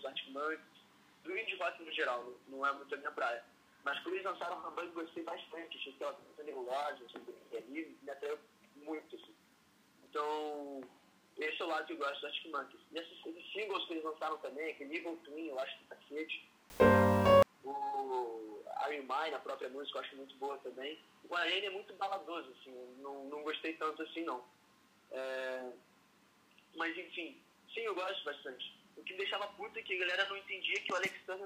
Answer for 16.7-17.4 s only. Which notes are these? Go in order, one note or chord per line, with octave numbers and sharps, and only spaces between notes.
G2 G3 A#3 C5
C#5